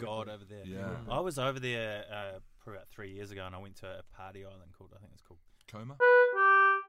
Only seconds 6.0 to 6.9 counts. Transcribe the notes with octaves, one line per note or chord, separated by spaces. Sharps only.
B4
G4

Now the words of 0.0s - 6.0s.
god over there. Yeah. I was over there uh, probably about three years ago, and I went to a party island called I think it's called Coma.